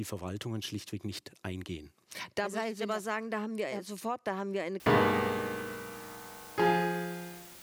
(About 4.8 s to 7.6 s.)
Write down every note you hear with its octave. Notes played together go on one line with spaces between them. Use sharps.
B1 G2 D#3 G#3 A#3
F3 G#4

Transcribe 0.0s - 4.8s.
Verwaltungen schlichtweg nicht eingehen. Da würde ich aber sagen, da haben wir ja. sofort, da haben wir eine